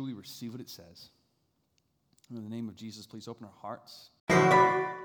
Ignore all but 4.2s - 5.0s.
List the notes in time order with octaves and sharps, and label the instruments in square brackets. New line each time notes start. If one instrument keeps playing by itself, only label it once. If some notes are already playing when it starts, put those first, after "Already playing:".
[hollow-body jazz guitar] A2 D3 E4 [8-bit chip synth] F3 A#6 C7 [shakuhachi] F#4
[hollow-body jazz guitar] D5 B5